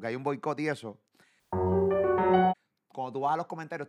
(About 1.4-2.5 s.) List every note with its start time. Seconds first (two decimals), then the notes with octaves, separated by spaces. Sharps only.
1.52 F#2
1.72 G4
1.91 D5
2.04 F#4
2.18 F#3
2.33 F#5